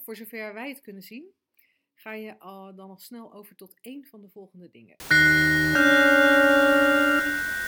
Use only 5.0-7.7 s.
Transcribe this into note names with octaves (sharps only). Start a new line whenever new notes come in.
D#2 F#6 A#6 C7
C#4 D4 F6 G6